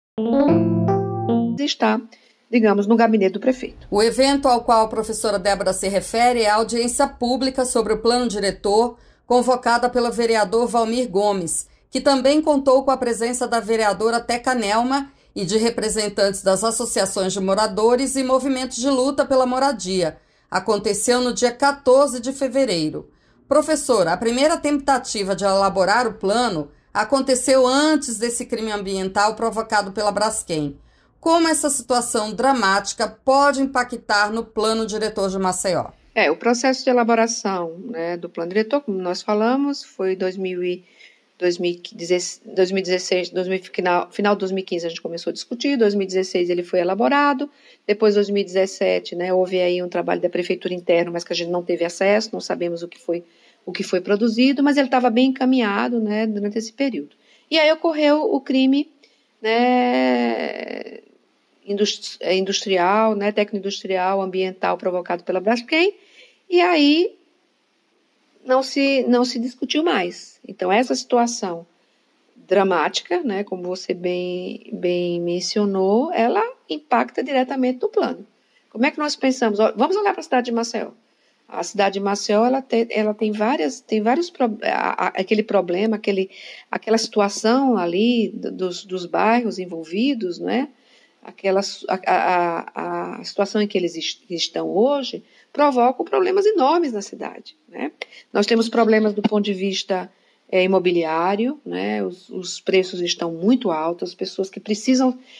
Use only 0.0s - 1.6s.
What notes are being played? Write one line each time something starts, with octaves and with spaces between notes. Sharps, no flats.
A3
A#3
C#4
D4
A2 F3 E4
G4
A#3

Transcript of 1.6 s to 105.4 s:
e está, digamos, no gabinete do prefeito. O evento ao qual a professora Débora se refere é a audiência pública sobre o plano diretor, convocada pelo vereador Valmir Gomes, que também contou com a presença da vereadora Teca Nelma e de representantes das associações de moradores e movimentos de luta pela moradia Aconteceu no dia 14 de fevereiro. Professora, a primeira tentativa de elaborar o plano aconteceu antes desse crime ambiental provocado pela Braskem. Como essa situação dramática pode impactar no plano diretor de Maceió? É, o processo de elaboração né, do plano diretor, como nós falamos, foi 2000 2016, 2016 final, final de 2015 a gente começou a discutir, 2016 ele foi elaborado, depois 2017, né, houve aí um trabalho da prefeitura interno, mas que a gente não teve acesso, não sabemos o que foi o que foi produzido, mas ele estava bem encaminhado, né, durante esse período. E aí ocorreu o crime, né, industrial, né, técnico-industrial, ambiental provocado pela Braskem, e aí não se, não se discutiu mais. Então, essa situação dramática, né, como você bem, bem mencionou, ela impacta diretamente no plano. Como é que nós pensamos? Vamos olhar para a cidade de Maceió. A cidade de Maceió ela tem, ela tem várias tem vários aquele problema aquele aquela situação ali dos, dos bairros envolvidos não é aquela a, a, a situação em que eles estão hoje provocam problemas enormes na cidade. Né? Nós temos problemas do ponto de vista é, imobiliário, né? Os, os, preços estão muito altos, as pessoas que precisam